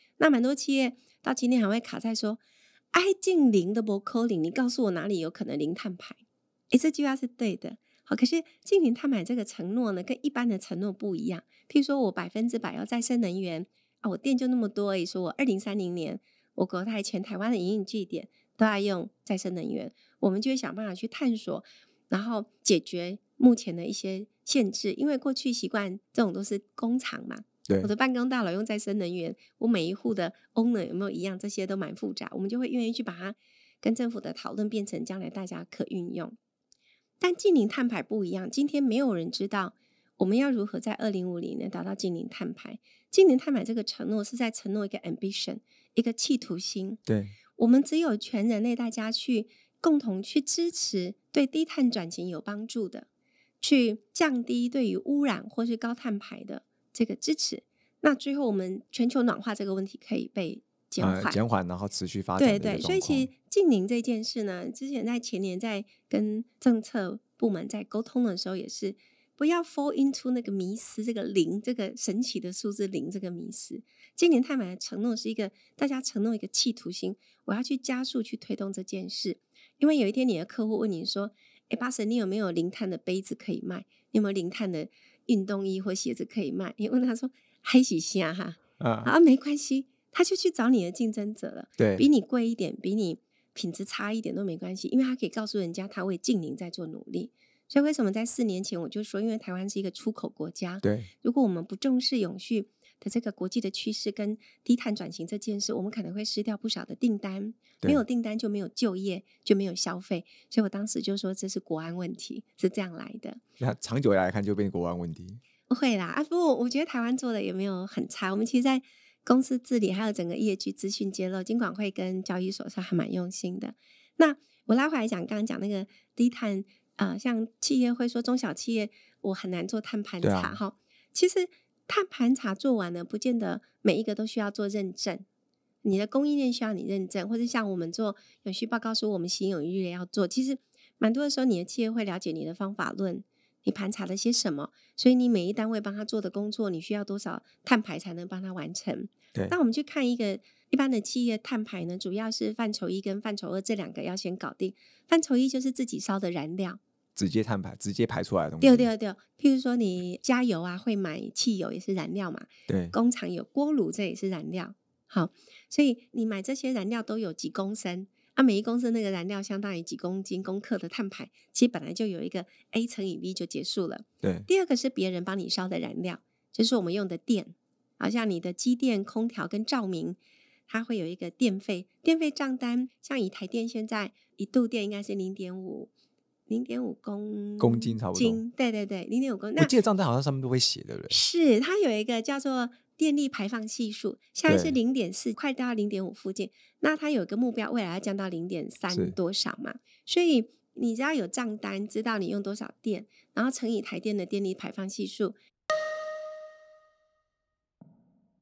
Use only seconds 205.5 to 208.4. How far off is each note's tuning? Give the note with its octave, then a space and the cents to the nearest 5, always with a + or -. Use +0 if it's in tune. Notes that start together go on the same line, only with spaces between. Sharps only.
D#5 -5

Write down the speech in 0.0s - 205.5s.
那蛮多企业到今天还会卡在说。挨近零的不扣零，你告诉我哪里有可能零碳排？诶，这句话是对的。好，可是近零碳排这个承诺呢，跟一般的承诺不一样。譬如说我百分之百要再生能源啊，我电就那么多，而已，说我二零三零年我国台全台湾的营运据点都要用再生能源，我们就会想办法去探索，然后解决目前的一些限制。因为过去习惯这种都是工厂嘛。我的办公大楼用再生能源，我每一户的 owner 有没有一样？这些都蛮复杂，我们就会愿意去把它跟政府的讨论变成将来大家可运用。但近零碳排不一样，今天没有人知道我们要如何在二零五零年达到近零碳排。近零碳排这个承诺是在承诺一个 ambition，一个企图心。对，我们只有全人类大家去共同去支持，对低碳转型有帮助的，去降低对于污染或是高碳排的。这个支持，那最后我们全球暖化这个问题可以被减缓，减缓，然后持续发展。对对，所以其实近零这件事呢，之前在前年在跟政策部门在沟通的时候，也是 不要 fall into 那个迷思，这个零这个神奇的数字零这个迷思。今年太满的承诺是一个大家承诺一个企图心，我要去加速去推动这件事，因为有一天你的客户问你说：“哎，巴神，你有没有零碳的杯子可以卖？你有没有零碳的？”运动衣或鞋子可以卖，你问他说还是虾哈？啊，没关系，他就去找你的竞争者了，对，比你贵一点，比你品质差一点都没关系，因为他可以告诉人家他为近邻在做努力。所以为什么在四年前我就说，因为台湾是一个出口国家，对，如果我们不重视永续。的这个国际的趋势跟低碳转型这件事，我们可能会失掉不少的订单。没有订单就没有就业，就没有消费。所以我当时就说这是国安问题，是这样来的。那长久来看就变国安问题？不会啦，啊，不我觉得台湾做的也没有很差。我们其实，在公司治理还有整个业绩资讯揭露，金管会跟交易所是还蛮用心的。那我拉回来讲，刚刚讲那个低碳啊，像企业会说中小企业我很难做碳盘查哈，其实。碳盘查做完了，不见得每一个都需要做认证。你的供应链需要你认证，或者像我们做永续报告书，我们心有余力要做。其实蛮多的时候，你的企业会了解你的方法论，你盘查了些什么，所以你每一单位帮他做的工作，你需要多少碳排才能帮他完成？对。那我们去看一个一般的企业碳排呢，主要是范畴一跟范畴二这两个要先搞定。范畴一就是自己烧的燃料。直接碳排，直接排出来的东西。对对对，譬如说你加油啊，会买汽油也是燃料嘛。对，工厂有锅炉，这也是燃料。好，所以你买这些燃料都有几公升啊？每一公升那个燃料相当于几公斤、公克的碳排，其实本来就有一个 A 乘以 B 就结束了。对。第二个是别人帮你烧的燃料，就是我们用的电，好像你的机电、空调跟照明，它会有一个电费，电费账单，像以台电现在一度电应该是零点五。零点五公公斤差不多，对对对，零点五公。我记得账单好像上面都会写，对不对？是它有一个叫做电力排放系数，现在是零点四，快到零点五附近。那它有一个目标，未来要降到零点三多少嘛？所以你只要有账单，知道你用多少电，然后乘以台电的电力排放系数，